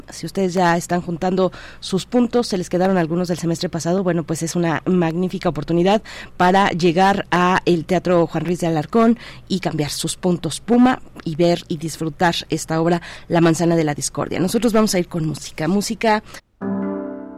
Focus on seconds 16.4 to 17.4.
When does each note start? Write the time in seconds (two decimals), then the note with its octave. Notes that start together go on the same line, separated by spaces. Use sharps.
16.61 C2 C3 G3
16.82 D4